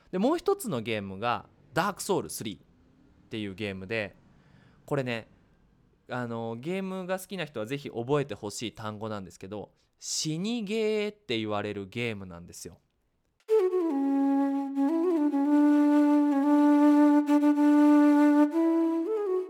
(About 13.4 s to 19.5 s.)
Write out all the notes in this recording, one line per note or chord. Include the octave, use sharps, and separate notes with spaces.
A4
F#4
F#4
E4
C#4
C#4
E4
F#4
E4
D4
C#4
D4
C#4
D4
D4
D4
D4
E4
A4
G#4
F#4